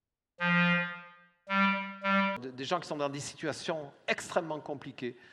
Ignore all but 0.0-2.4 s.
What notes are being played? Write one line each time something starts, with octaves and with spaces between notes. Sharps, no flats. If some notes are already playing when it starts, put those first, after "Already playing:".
F3
G3
G3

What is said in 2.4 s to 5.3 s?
Des gens qui sont dans des situations extrêmement compliquées